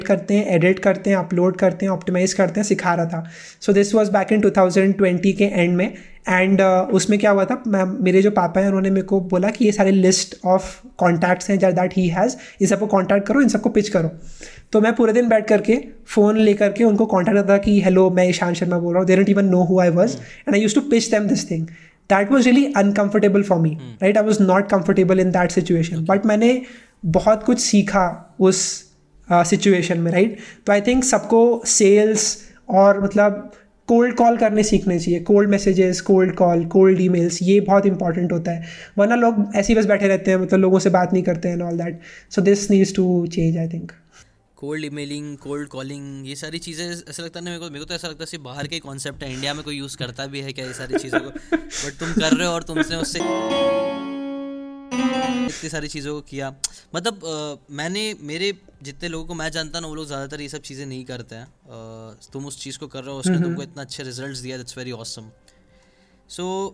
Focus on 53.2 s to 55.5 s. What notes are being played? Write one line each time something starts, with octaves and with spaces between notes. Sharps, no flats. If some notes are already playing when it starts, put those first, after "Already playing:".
Already playing: A2 F#3 A3 F4
C#4
B3
C4
C4
B3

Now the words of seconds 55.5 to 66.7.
इतनी सारी चीज़ों को किया। मतलब आ, मैंने मेरे जितने लोगों को मैं जानता ना वो लोग ज़्यादातर ये सब चीज़ें नहीं करते हैं। तुम उस चीज़ को कर रहे हो उसने तुमको। इतना अच्छे रिज़ल्ट दिया दैट्स वेरी ऑसम सो